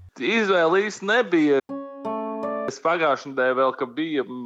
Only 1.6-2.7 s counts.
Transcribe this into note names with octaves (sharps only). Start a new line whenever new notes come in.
C#4
A3
D5